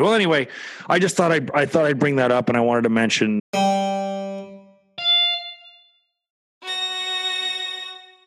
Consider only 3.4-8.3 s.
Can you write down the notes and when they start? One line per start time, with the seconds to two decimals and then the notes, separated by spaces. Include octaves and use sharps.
3.54 G3
4.98 F5
6.63 F#4 A#6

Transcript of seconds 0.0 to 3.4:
Well, anyway, I just thought I I thought I'd bring that up, and I wanted to mention